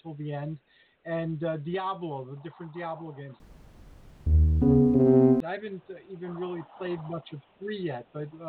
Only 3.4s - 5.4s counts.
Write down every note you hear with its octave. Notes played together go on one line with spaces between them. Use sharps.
D#2
C#3 B3
C3